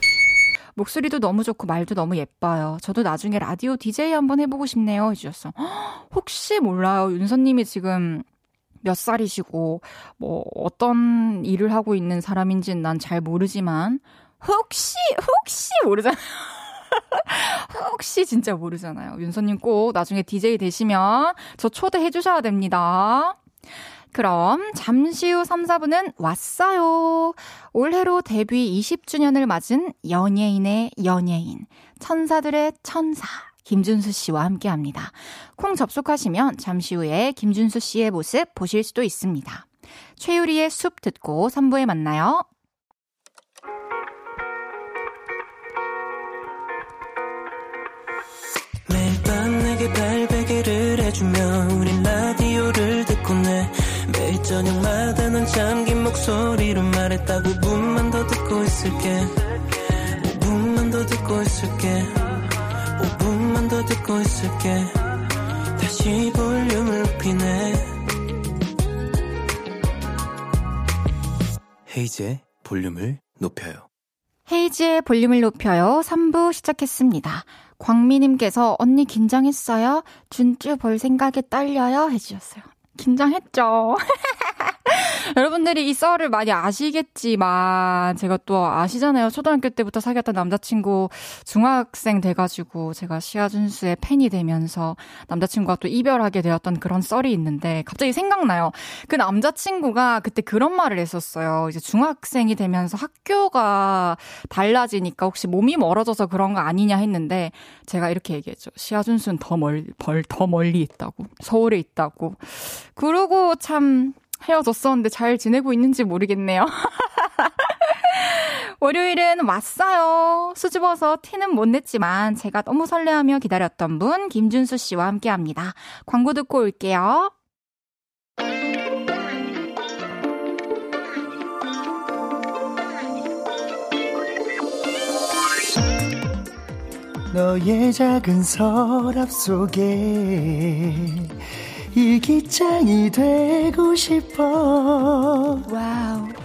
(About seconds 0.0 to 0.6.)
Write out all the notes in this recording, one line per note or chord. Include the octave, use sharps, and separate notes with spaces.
C#7